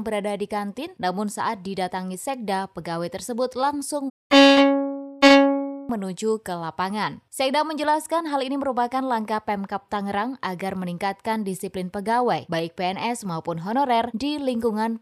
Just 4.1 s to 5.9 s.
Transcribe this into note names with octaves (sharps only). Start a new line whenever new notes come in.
C#4
C#4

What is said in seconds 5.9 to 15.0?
menuju ke lapangan. Sekda menjelaskan hal ini merupakan langkah Pemkap Tangerang agar meningkatkan disiplin pegawai, baik PNS maupun honorer di lingkungan